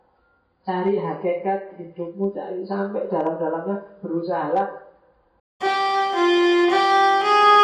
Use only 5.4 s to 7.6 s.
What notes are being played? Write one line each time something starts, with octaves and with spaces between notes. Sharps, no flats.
G4
F4
G4
G#4